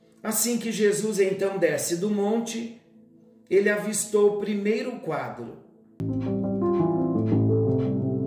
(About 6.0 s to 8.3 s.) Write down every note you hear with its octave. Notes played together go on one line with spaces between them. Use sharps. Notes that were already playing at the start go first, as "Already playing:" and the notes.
Already playing: A1
C4
G3
G3
F4
E3
C4
A2
A1
A3
C3
G3
C3